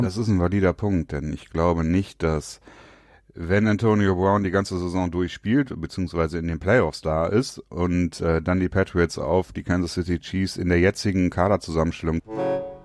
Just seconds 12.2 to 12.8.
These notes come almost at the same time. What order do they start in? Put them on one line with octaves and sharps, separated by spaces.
A2 C#3 F#3